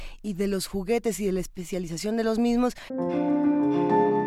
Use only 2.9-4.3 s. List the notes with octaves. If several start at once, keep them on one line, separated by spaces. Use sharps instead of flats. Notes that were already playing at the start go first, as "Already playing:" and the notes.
Already playing: C4
F3
D4
D4
D4
C#3
F3
G#3 A5
C#3